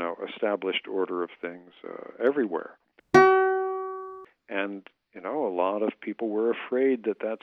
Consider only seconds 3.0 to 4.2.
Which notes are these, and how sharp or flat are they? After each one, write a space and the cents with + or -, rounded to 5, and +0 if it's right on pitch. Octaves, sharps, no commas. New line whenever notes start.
F#4 +45